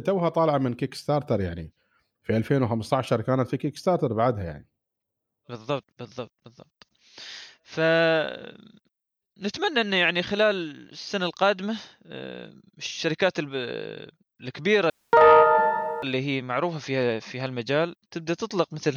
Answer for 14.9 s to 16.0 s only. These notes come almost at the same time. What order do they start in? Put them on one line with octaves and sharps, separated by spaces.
A#4 D#5 A5